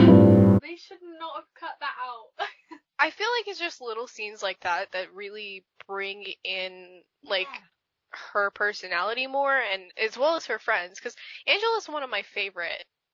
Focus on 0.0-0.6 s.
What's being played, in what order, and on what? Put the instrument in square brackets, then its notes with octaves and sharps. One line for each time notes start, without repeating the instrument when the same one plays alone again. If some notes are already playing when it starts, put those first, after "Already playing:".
Already playing: [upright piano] A2 [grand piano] G3 C4 F4
[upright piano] G2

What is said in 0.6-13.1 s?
They should not have cut that out. I feel like it's just little scenes like that that really bring in like Yeah. her personality more, and as well as her friends. Because Angela's one of my favorite.